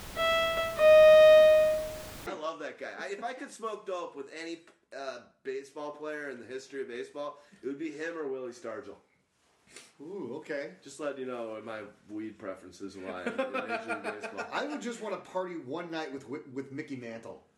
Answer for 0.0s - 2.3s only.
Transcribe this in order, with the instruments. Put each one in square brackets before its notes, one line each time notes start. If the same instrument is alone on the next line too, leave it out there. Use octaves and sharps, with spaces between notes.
[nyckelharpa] E5
D#5